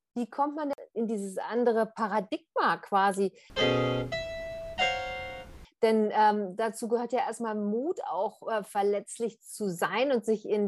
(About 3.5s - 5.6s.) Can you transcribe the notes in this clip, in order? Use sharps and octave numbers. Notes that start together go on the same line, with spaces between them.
B2 C#4 G#4 A4 C5
E5
C5 C#5 F5 F#5 A#5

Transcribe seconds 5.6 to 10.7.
Denn ähm, dazu gehört ja erstmal Mut, auch äh, verletzlich zu sein und sich in